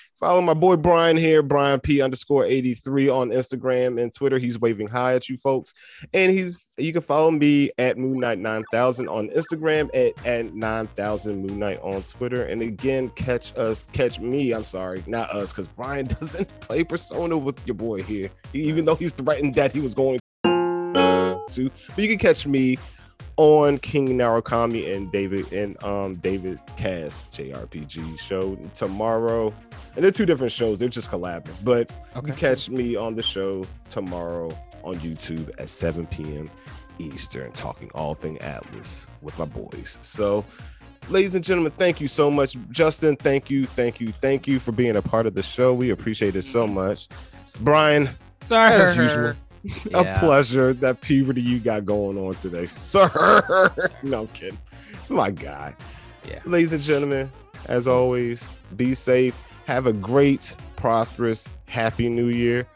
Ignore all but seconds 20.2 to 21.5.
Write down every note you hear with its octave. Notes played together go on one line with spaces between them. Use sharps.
F3 G#5 F7
F#2 F#3 C#4 A4 G#5